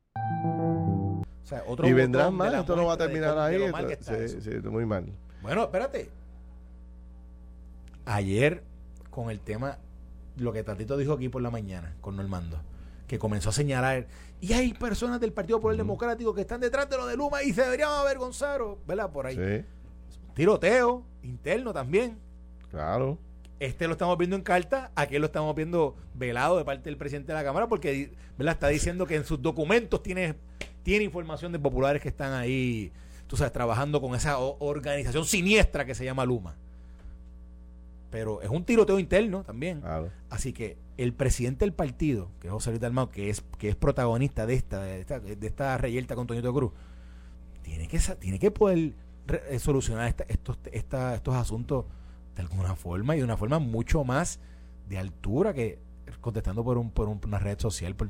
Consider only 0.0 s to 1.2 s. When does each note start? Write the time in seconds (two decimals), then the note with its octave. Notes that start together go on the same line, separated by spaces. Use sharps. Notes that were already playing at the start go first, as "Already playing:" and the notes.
0.16 A2 G5
0.30 E3
0.44 E3
0.59 E3
0.73 G2
0.88 G2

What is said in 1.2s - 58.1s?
O sea, otro Y vendrán más, esto no va a terminar de ahí. mal sí, muy mal. Bueno, espérate. Ayer, con el tema, lo que Tatito dijo aquí por la mañana, con Normando, que comenzó a señalar, y hay personas del Partido Popular Democrático que están detrás de lo de Luma y se deberían avergonzar, ¿verdad? Por ahí. Sí, Tiroteo, interno también. claro. Este lo estamos viendo en carta, aquel lo estamos viendo velado de parte del presidente de la Cámara, porque ¿verdad? está diciendo que en sus documentos tiene, tiene información de populares que están ahí, tú sabes, trabajando con esa organización siniestra que se llama Luma. Pero es un tiroteo interno también. Claro. Así que el presidente del partido, que es José Luis Dalmau, que es, que es protagonista de esta, de esta, de esta reyerta con Toñito Cruz, tiene que, tiene que poder re- eh, solucionar esta- estos, esta- estos asuntos de alguna forma y de una forma mucho más de altura que contestando por, un, por un- una red social, por